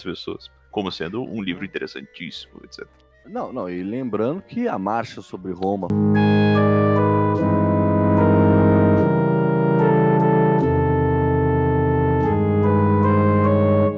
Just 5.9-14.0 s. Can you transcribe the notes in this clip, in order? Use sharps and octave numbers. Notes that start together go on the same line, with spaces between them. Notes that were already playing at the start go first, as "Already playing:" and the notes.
Already playing: G#2 D#3 G#3
G#5
D5
B4
G2 E3 G#3 C4 D#4 B4
A#4
C#3 E3 G3
A4
A4
E2 C3 D#3 A4
G2 D#3 G#3 G#4
B4
C5
C#5